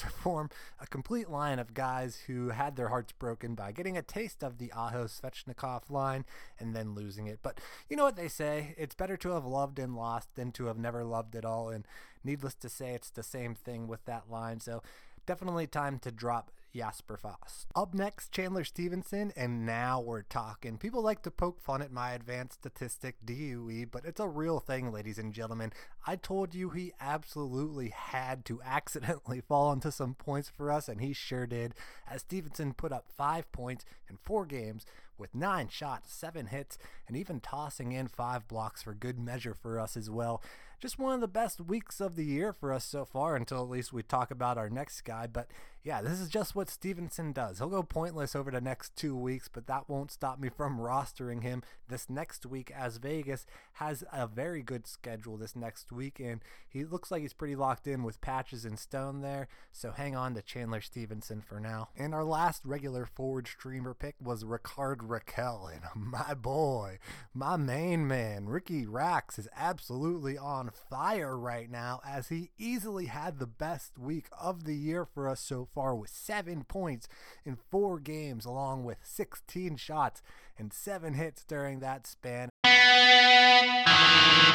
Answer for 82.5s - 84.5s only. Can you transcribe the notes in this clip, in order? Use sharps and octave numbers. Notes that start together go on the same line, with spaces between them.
B3
D#3 E3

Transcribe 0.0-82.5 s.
to form a complete line of guys who had their hearts broken by getting a taste of the Aho Svechnikov line and then losing it. But you know what they say it's better to have loved and lost than to have never loved at all. And needless to say, it's the same thing with that line. So definitely time to drop Jesper Fast. Up next, Chandler Stephenson, and now we're talking. People like to poke fun at my advanced statistic DOE, but it's a real thing, ladies and gentlemen. I told you he absolutely had to accidentally fall into some points for us, and he sure did, as Stephenson put up five points in four games with nine shots, seven hits, and even tossing in five blocks for good measure for us as well. Just one of the best weeks of the year for us so far until at least we talk about our next guy. But yeah, this is just what Stephenson does. He'll go pointless over the next two weeks, but that won't stop me from rostering him this next week as Vegas has a very good schedule this next week. And he looks like he's pretty locked in with patches and stone there. So hang on to Chandler Stephenson for now. And our last regular forward streamer pick was Rickard Rakell. And my boy, my main man, Ricky Rax, is absolutely on fire right now as he easily had the best week of the year for us so far with seven points in four games, along with 16 shots and seven hits during that span.